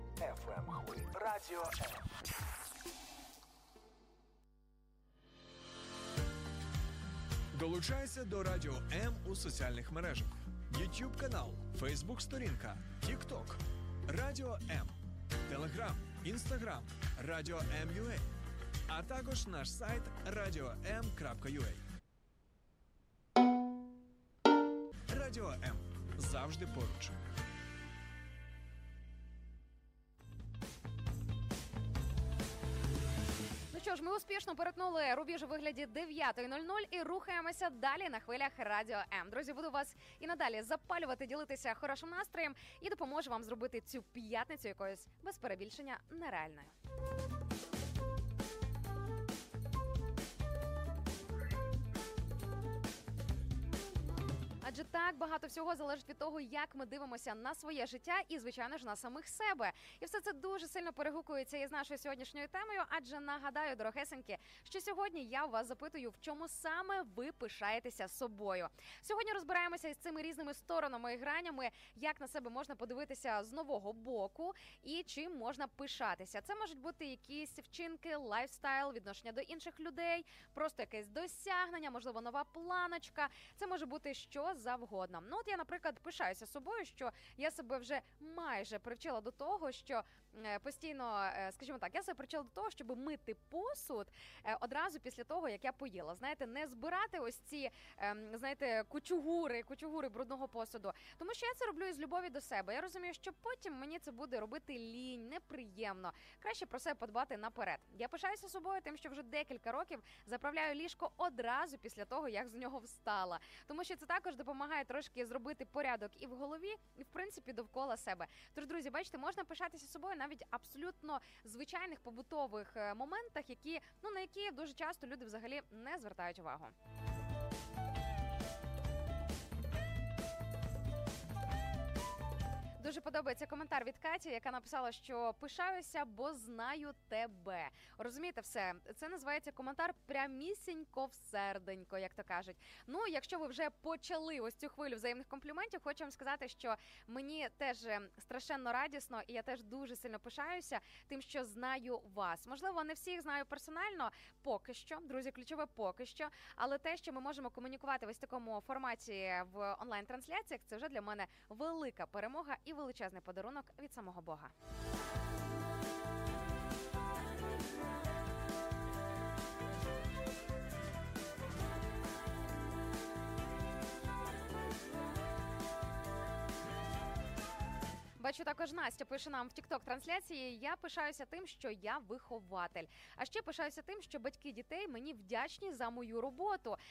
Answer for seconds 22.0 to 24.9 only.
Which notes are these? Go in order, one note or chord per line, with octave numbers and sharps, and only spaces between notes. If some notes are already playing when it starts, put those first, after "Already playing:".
B3
D4 A#4